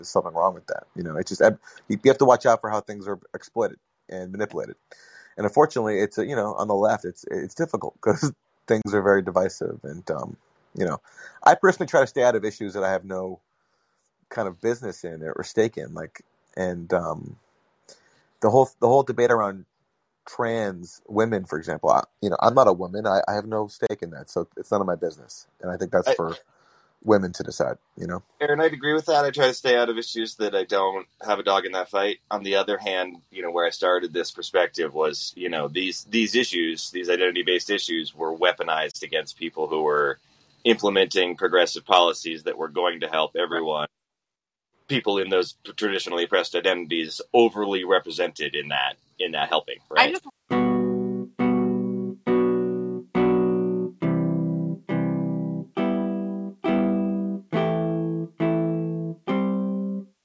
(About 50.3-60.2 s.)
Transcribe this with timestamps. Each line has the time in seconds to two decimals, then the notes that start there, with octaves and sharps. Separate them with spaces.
50.51 B2 G3 B3 F#4
51.39 B2 G3 B3 F#4
52.27 B2 F#3 B3 D4 F#4
53.15 B2 F#3 B3 D4 F#4
54.02 C3 E3 G3
54.89 C3 E3 G3
55.77 G3 B3 E4 G4
56.64 G3 B3 E4 G4
57.53 E3 A3 E4 G4
58.40 E3 A3 E4 G4
59.28 G3 C4 G4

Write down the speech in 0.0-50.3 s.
There's something wrong with that. You know, it's just you you have to watch out for how things are exploited and manipulated. And unfortunately, it's uh, you know on the left, it's it's difficult because things are very divisive. And um, you know, I personally try to stay out of issues that I have no kind of business in or stake in, like and um, the whole the whole debate around trans women, for example. I, you know, I'm not a woman. I, I have no stake in that, so it's none of my business. And I think that's I, for women to decide. You know, Aaron, I'd agree with that. I try to stay out of issues that I don't have a dog in that fight. On the other hand, you know, where I started this perspective was, you know, these these issues, these identity based issues, were weaponized against people who were implementing progressive policies that were going to help everyone. People in those traditionally oppressed identities overly represented in that in that helping, I just